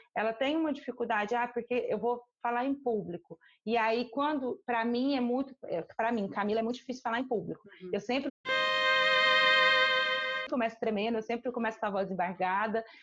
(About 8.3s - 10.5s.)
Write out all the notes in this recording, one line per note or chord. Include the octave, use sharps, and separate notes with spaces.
C5 D#5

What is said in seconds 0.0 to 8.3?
ela tem uma dificuldade, ah, porque eu vou falar em público. E aí, quando, para mim, é muito, é, para mim, Camila, é muito difícil falar em público. Uhum. Eu sempre